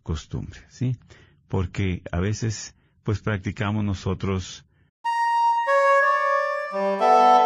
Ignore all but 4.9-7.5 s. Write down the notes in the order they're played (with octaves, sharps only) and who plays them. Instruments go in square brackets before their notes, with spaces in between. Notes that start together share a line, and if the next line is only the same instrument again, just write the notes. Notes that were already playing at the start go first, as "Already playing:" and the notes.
[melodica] A#5
C#5
D5
G3
B3 A4 E5